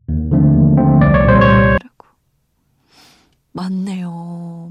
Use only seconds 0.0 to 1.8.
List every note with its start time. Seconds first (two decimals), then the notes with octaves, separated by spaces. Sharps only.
0.09 D#2
0.31 D3 F3 A3 C4
0.55 D#2
0.78 D3 F3 A3 C4
1.01 C2 D5
1.14 C#5
1.24 A#2 G3 C5
1.41 C#5
1.48 C2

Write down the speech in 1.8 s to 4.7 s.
라고. 맞네요.